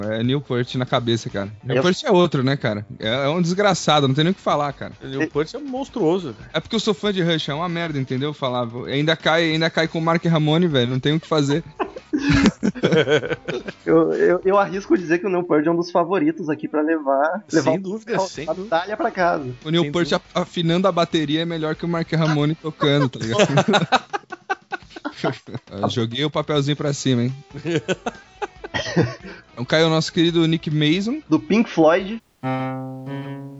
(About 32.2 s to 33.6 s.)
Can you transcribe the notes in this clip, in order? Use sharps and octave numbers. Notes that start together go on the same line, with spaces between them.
C3
C#3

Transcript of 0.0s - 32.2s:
É Newport na cabeça, cara. Newport é outro, né, cara? É, é um desgraçado, não tem nem o que falar, cara. Newport é monstruoso. É porque eu sou fã de Rush, é uma merda, entendeu? Falar, ainda cai, ainda cai com o Mark Ramone, velho, não tem o que fazer. eu, eu, eu arrisco dizer que o Neil Peart é um dos favoritos aqui pra levar, levar Sem dúvida, sem a dúvida. medalha pra casa. O dúvida. afinando a bateria é melhor que o Mark Ramone tocando, tá ligado? Joguei o papelzinho pra cima, hein? Então caiu o nosso querido Nick Mason, Do Pink Floyd.